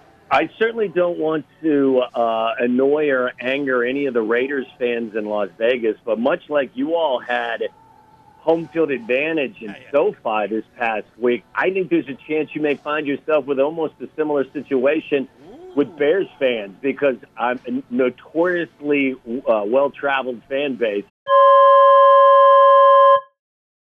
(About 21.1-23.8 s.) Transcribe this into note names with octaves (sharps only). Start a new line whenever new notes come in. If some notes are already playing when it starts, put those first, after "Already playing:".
C#5 C6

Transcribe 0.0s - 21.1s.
I certainly don't want to uh, annoy or anger any of the Raiders fans in Las Vegas, but much like you all had home field advantage in yeah, yeah. SoFi this past week, I think there's a chance you may find yourself with almost a similar situation with Bears fans because I'm a notoriously uh, well-traveled fan base.